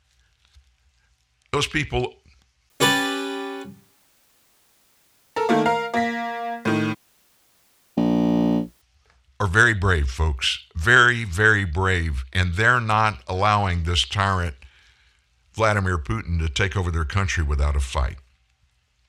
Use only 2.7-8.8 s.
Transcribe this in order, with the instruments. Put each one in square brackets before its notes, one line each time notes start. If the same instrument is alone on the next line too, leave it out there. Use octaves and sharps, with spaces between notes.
[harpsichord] C#4 G4 B4 A5
[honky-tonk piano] A4 A#4
D#3 A3 A#3
A#4 F5 A#5
A#3 A#6 B6
A2 D#3
[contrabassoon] A#1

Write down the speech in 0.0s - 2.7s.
Those people